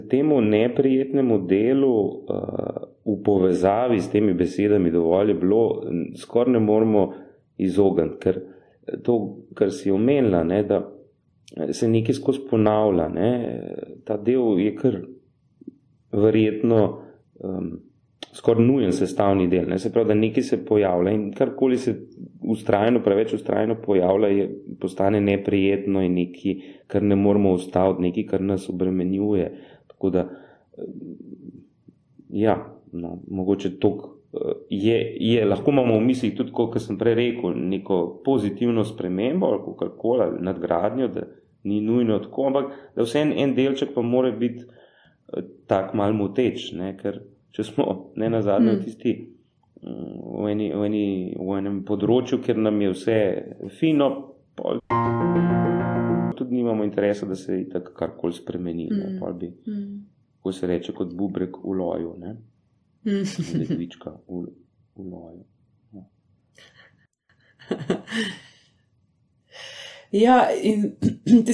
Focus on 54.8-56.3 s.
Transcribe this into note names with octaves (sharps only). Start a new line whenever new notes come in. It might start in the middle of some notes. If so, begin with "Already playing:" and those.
A#2 A#5 C6
A#2
F3
F3
A#2
F3
A#2
A#2
F3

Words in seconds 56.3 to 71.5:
tudi nimamo interesa, da se tako karkoli spremeni. Mm. Bi, mm. Ko se reče kot bubrek v loju, ne? Mm. Ledvička v, v loju. ja, in ti